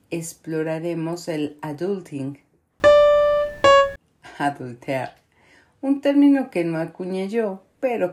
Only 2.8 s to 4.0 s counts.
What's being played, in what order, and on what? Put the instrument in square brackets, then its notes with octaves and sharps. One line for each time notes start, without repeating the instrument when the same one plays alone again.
[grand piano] D5
C#5